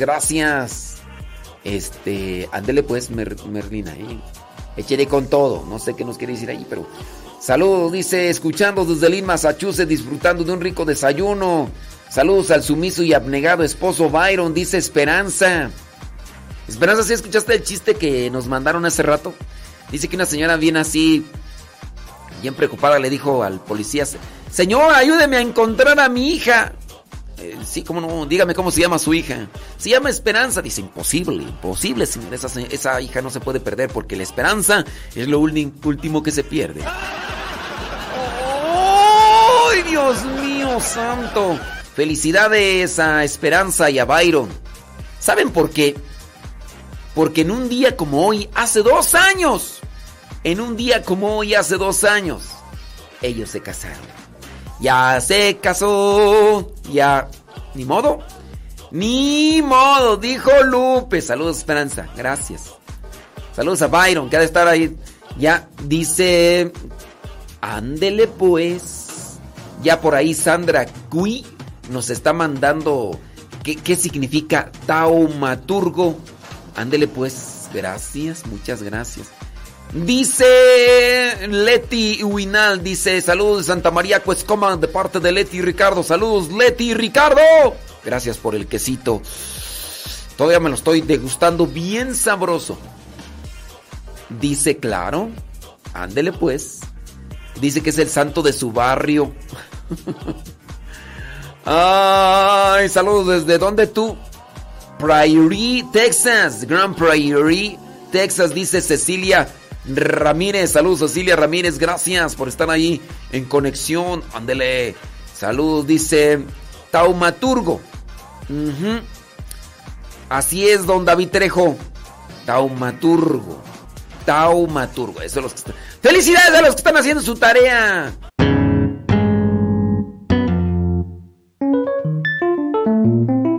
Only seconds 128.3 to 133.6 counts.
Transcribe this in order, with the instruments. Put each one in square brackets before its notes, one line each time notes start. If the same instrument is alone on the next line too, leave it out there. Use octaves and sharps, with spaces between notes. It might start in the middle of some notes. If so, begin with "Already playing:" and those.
[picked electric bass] G#1 E2 G#2 C#3
A1 G2 G#3
F#2 B3
F2
[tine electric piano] C#4
B4
C#5
D#3
A6
F4
D4
A4
A3
A#2
C4
E4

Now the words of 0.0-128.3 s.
Gracias. Este, ándele pues, Mer- Merlina. ¿eh? Échele con todo. No sé qué nos quiere decir ahí, pero... Saludos, dice, escuchando desde Lynn, Massachusetts, disfrutando de un rico desayuno. Saludos al sumiso y abnegado esposo Byron, dice Esperanza. Esperanza, ¿sí escuchaste el chiste que nos mandaron hace rato? Dice que una señora viene así, bien preocupada, le dijo al policía, Señor, ayúdeme a encontrar a mi hija. Eh, sí, cómo no, dígame cómo se llama su hija. Se llama Esperanza. Dice, imposible, imposible, señor. Esa, esa hija no se puede perder porque la esperanza es lo último que se pierde. ¡Ay, Dios mío santo! Felicidades a Esperanza y a Byron. ¿Saben por qué? Porque en un día como hoy, hace dos años, en un día como hoy, hace dos años, ellos se casaron. Ya se casó, ya... Ni modo. Ni modo, dijo Lupe. Saludos, Esperanza. Gracias. Saludos a Byron, que ha de estar ahí. Ya dice... Ándele pues. Ya por ahí Sandra Cui nos está mandando qué, qué significa taumaturgo. Ándele pues. Gracias, muchas gracias. Dice Leti Winal, dice saludos de Santa María Cuescoma de parte de Leti Ricardo. Saludos Leti Ricardo. Gracias por el quesito. Todavía me lo estoy degustando bien sabroso. Dice claro. Ándele pues. Dice que es el santo de su barrio. Ay, saludos desde dónde tú? Prairie, Texas. Grand Prairie, Texas, dice Cecilia Ramírez. Saludos, Cecilia Ramírez. Gracias por estar ahí en conexión. Ándele. Saludos, dice Taumaturgo. Así es, don David Trejo. Taumaturgo. Taumaturgo. Eso es los que están. ¡Felicidades a los que están haciendo su tarea!